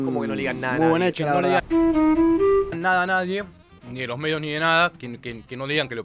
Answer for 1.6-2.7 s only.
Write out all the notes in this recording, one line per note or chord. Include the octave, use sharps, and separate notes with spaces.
E4
D#4
E4
G4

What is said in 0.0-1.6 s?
¿Cómo que no le digan nada a Muy buen nadie? hecho, que la no le verdad.